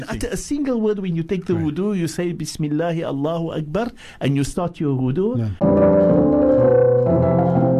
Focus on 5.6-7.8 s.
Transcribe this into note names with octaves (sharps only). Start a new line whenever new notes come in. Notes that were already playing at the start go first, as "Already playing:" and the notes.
F2 D3 G3 B3 D5
D5
D5
D2 D3 A3 C4 C5
D5
C5
B2 B3 C5
F2 C3 E3 E5
E5
F5
C3 F3 C4 G5